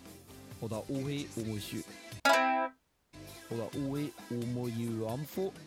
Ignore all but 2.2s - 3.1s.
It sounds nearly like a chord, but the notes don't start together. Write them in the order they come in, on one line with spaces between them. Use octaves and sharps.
C#4 E4 C4